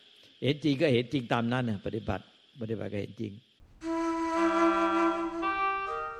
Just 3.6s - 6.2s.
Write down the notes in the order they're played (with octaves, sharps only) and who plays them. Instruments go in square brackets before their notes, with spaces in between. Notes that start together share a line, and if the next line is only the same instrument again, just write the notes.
[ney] E4
[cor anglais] G3
G4
[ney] A#4 [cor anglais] D#5